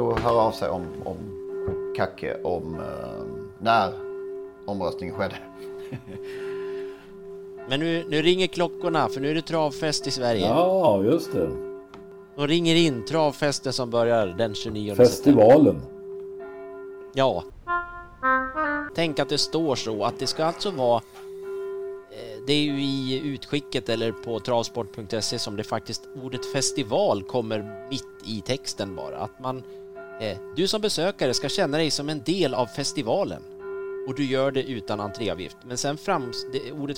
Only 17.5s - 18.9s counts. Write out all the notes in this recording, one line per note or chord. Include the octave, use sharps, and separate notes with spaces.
F4
C4
D#4
D4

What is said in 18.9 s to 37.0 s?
tänk att det står så att det ska alltså vara eh, det är ju i utskicket eller på travsport.se som det faktiskt ordet festival kommer mitt i texten bara. Att man, eh, du som besökare ska känna dig som en del av festivalen och du gör det utan entréavgift. Men sen fram, det, ordet